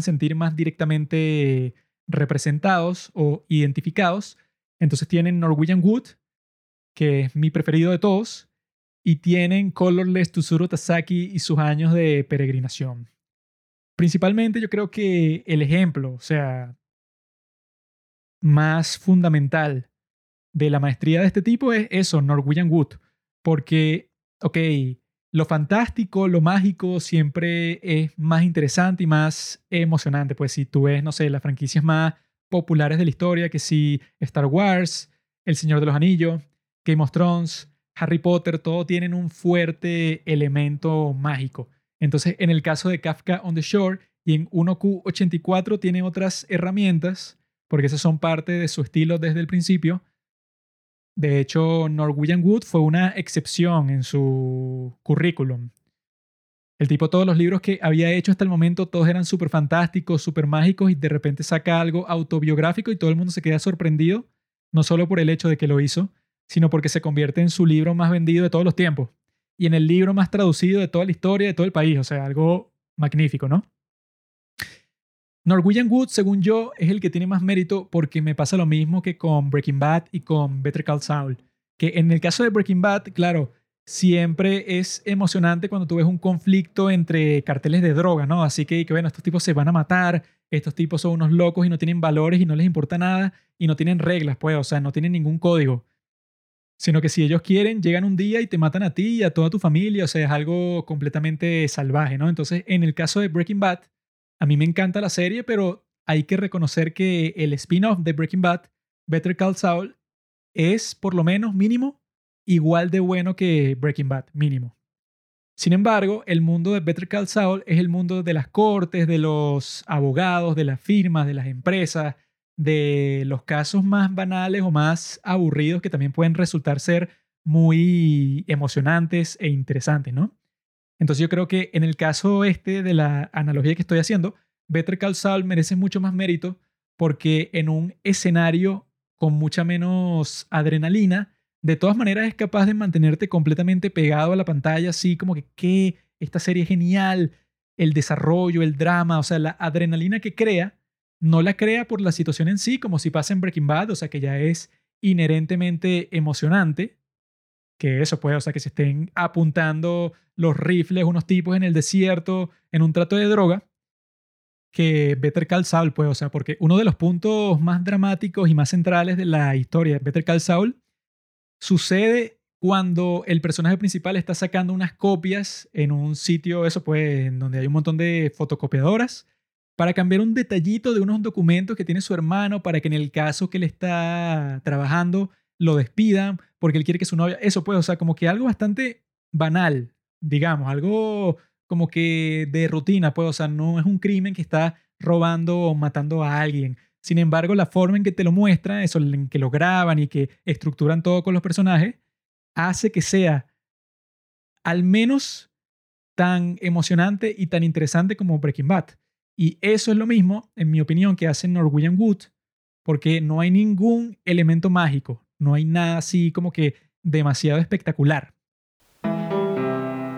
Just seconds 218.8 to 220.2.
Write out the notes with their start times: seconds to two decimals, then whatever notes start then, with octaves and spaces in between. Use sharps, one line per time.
219.04 E3 G#3
219.30 G3
219.57 C3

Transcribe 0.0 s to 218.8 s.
sentir más directamente representados o identificados. Entonces tienen Norwegian Wood, que es mi preferido de todos, y tienen Colorless Tsuru Tasaki y sus años de peregrinación. Principalmente yo creo que el ejemplo, o sea, más fundamental de la maestría de este tipo es eso, Norwegian Wood, porque, ok, lo fantástico, lo mágico siempre es más interesante y más emocionante. Pues si tú ves, no sé, las franquicias más populares de la historia, que si Star Wars, El Señor de los Anillos, Game of Thrones, Harry Potter, todo tienen un fuerte elemento mágico. Entonces, en el caso de Kafka on the Shore y en 1Q84 tiene otras herramientas, porque esas son parte de su estilo desde el principio, de hecho, Norwegian Wood fue una excepción en su currículum. El tipo, todos los libros que había hecho hasta el momento, todos eran súper fantásticos, súper mágicos, y de repente saca algo autobiográfico y todo el mundo se queda sorprendido, no solo por el hecho de que lo hizo, sino porque se convierte en su libro más vendido de todos los tiempos y en el libro más traducido de toda la historia de todo el país. O sea, algo magnífico, ¿no? Norwegian Wood, según yo, es el que tiene más mérito porque me pasa lo mismo que con Breaking Bad y con Better Call Saul. Que en el caso de Breaking Bad, claro, siempre es emocionante cuando tú ves un conflicto entre carteles de droga, ¿no? Así que, que bueno, estos tipos se van a matar, estos tipos son unos locos y no tienen valores y no les importa nada y no tienen reglas, pues, o sea, no tienen ningún código. Sino que si ellos quieren, llegan un día y te matan a ti y a toda tu familia, o sea, es algo completamente salvaje, ¿no? Entonces, en el caso de Breaking Bad, a mí me encanta la serie, pero hay que reconocer que el spin-off de Breaking Bad, Better Call Saul, es por lo menos mínimo igual de bueno que Breaking Bad, mínimo. Sin embargo, el mundo de Better Call Saul es el mundo de las cortes, de los abogados, de las firmas, de las empresas, de los casos más banales o más aburridos que también pueden resultar ser muy emocionantes e interesantes, ¿no? Entonces yo creo que en el caso este de la analogía que estoy haciendo, Better Call Saul merece mucho más mérito porque en un escenario con mucha menos adrenalina, de todas maneras es capaz de mantenerte completamente pegado a la pantalla, así como que, ¿qué? Esta serie genial, el desarrollo, el drama, o sea, la adrenalina que crea, no la crea por la situación en sí, como si pasa en Breaking Bad, o sea, que ya es inherentemente emocionante, que eso puede, o sea, que se estén apuntando los rifles unos tipos en el desierto, en un trato de droga, que Better Call Saul, pues, o sea, porque uno de los puntos más dramáticos y más centrales de la historia de Better Call Saul sucede cuando el personaje principal está sacando unas copias en un sitio, eso pues, en donde hay un montón de fotocopiadoras, para cambiar un detallito de unos documentos que tiene su hermano para que en el caso que él está trabajando lo despidan porque él quiere que su novia, eso pues, o sea, como que algo bastante banal, digamos, algo como que de rutina, pues, o sea, no es un crimen que está robando o matando a alguien, sin embargo, la forma en que te lo muestran, eso, en que lo graban y que estructuran todo con los personajes, hace que sea al menos tan emocionante y tan interesante como Breaking Bad. Y eso es lo mismo, en mi opinión, que hace Norwegian Wood, porque no hay ningún elemento mágico, no hay nada así como que demasiado espectacular.